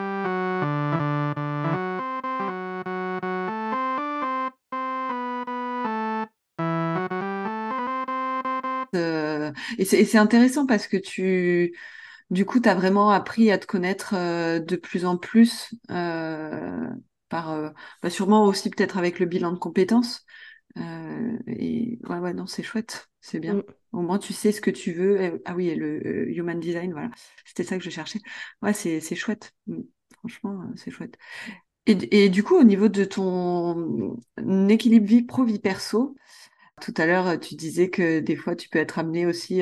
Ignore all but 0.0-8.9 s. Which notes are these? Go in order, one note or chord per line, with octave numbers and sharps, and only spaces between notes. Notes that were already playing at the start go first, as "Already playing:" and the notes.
Already playing: G3
F#3
D3
E3
D3
D3
E3
F#3
C4
C4
G3
F#3
F#3
F#3
A3
C4
D4
C4
C4
B3
B3
A3
E3
F#3
F#3
G3
A3
C4
B3
C4
C4
C4
C4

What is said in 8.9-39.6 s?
euh, et c'est, et c'est intéressant parce que tu, du coup, t'as vraiment appris à te connaître euh, de plus en plus euh, par, euh, bah, sûrement aussi peut-être avec le bilan de compétences. Euh, et ouais, ouais, non, c'est chouette, c'est bien. Mm. Au moins, tu sais ce que tu veux. Et- ah oui, et le euh, human design, voilà, c'était ça que je cherchais. Ouais, c'est, c'est chouette. Mm. Franchement, euh, c'est chouette. Et, et du coup, au niveau de ton équilibre vie pro-vie perso, tout à l'heure, tu disais que des fois, tu peux être amené aussi.